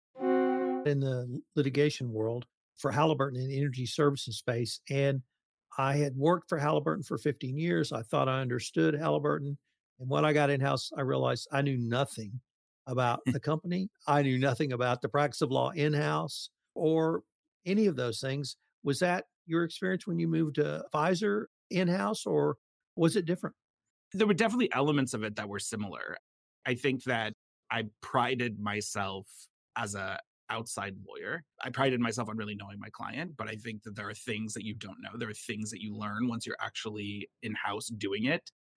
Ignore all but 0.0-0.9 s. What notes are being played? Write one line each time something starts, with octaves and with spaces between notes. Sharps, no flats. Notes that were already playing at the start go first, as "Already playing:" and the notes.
C4 F#4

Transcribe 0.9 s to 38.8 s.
in the litigation world for Halliburton in the energy services space. And I had worked for Halliburton for 15 years. I thought I understood Halliburton. And when I got in house, I realized I knew nothing about hmm. the company. I knew nothing about the practice of law in house or any of those things. Was that your experience when you moved to Pfizer in house or was it different? There were definitely elements of it that were similar. I think that I prided myself as a outside lawyer. I prided myself on really knowing my client, but I think that there are things that you don't know. There are things that you learn once you're actually in house doing it.